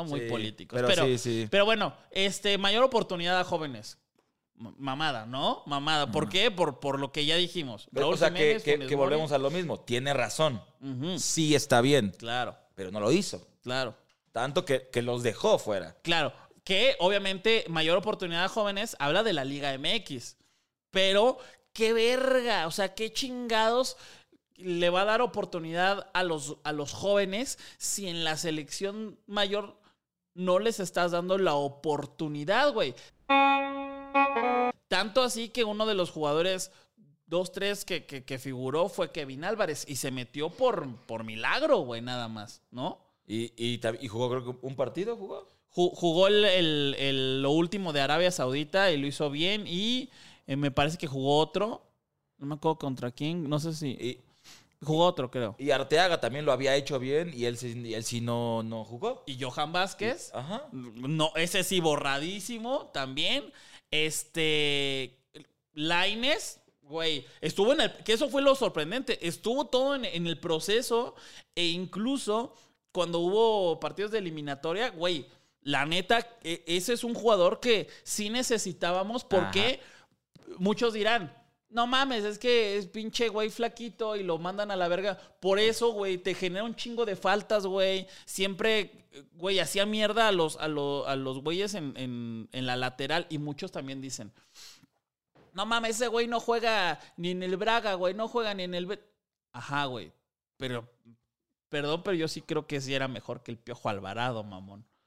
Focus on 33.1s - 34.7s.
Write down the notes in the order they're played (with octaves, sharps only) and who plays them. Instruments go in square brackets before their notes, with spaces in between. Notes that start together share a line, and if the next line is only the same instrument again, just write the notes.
[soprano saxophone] C#4
C#4
A#3
B3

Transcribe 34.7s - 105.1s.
Tanto así que uno de los jugadores, dos, tres que, que, figuró fue Kevin Álvarez y se metió por, por milagro, güey, nada más, ¿no? Y, y jugó, creo que un partido jugó. Ju- Jugó el, el- el- lo último de Arabia Saudita y lo hizo bien. Y eh, me parece que jugó otro. No me acuerdo contra quién. No sé si. Y, Jugó otro, creo. y Arteaga también lo había hecho bien y él, sí- y él sí no, no jugó. Y Johan Vázquez. Ajá. No, ese sí borradísimo también. Este. Laines. Güey, estuvo en el. Que eso fue lo sorprendente. Estuvo todo en, en el proceso. E incluso cuando hubo partidos de eliminatoria, güey. La neta, e- ese es un jugador que sí necesitábamos porque muchos dirán, no mames, es que es pinche güey flaquito y lo mandan a la verga. Por eso, güey, te genera un chingo de faltas, güey. Siempre, güey, hacía mierda a los, a lo- a los güeyes en, en- en la lateral y muchos también dicen, no mames, ese güey no juega ni en el Braga, güey, no juega ni en el... Bet-". Ajá, güey, pero, perdón, pero yo sí creo que sí era mejor que el Piojo Alvarado, mamón.